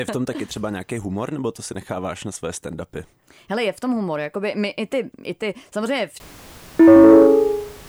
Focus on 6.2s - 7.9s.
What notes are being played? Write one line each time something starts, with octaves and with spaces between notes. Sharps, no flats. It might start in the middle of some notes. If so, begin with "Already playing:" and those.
E4
C#5
C#4
A4
G#4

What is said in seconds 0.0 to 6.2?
je v tom taky třeba nějaký humor, nebo to si necháváš na své stand-upy? Hele, je v tom humor, jakoby my i ty, i ty samozřejmě v-